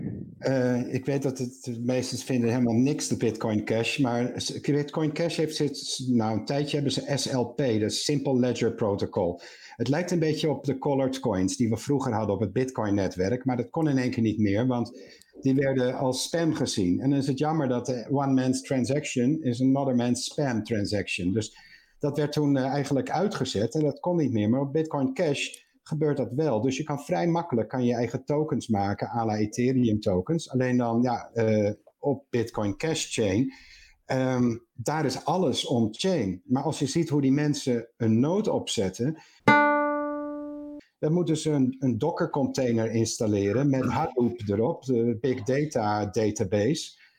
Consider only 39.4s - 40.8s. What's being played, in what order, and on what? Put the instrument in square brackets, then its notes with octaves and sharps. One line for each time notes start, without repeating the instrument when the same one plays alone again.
[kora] D4